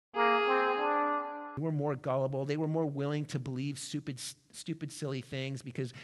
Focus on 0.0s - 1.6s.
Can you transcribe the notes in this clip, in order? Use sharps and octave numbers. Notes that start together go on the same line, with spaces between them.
A#3 G#4
C4
D4